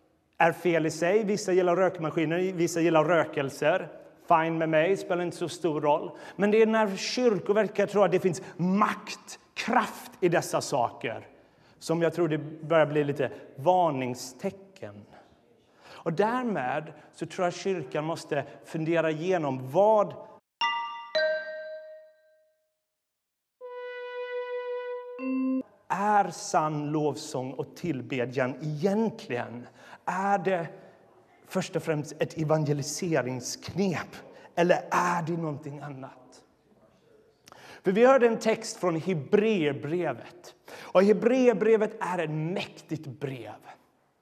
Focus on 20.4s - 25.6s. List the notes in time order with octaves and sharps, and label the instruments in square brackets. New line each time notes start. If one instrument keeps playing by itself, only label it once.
[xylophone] A#5 D6 B6
D#5 G6
[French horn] B4
[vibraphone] C4 C5